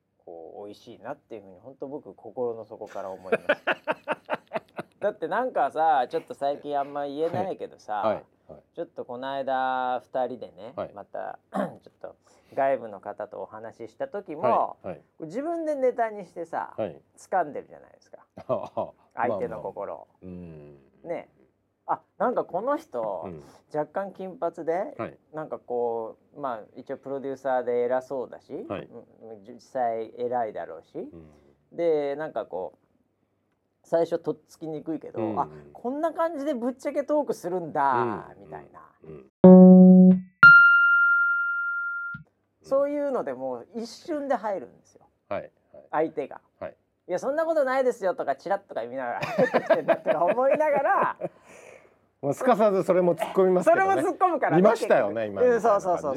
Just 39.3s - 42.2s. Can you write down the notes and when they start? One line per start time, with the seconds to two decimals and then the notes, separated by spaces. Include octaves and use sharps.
39.44 F#3
40.43 F6